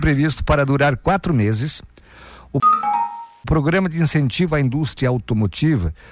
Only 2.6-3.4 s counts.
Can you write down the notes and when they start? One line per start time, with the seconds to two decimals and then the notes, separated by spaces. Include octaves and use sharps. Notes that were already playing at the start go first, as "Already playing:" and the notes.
2.62 D#6
2.73 E6
2.83 G#5
2.93 A#5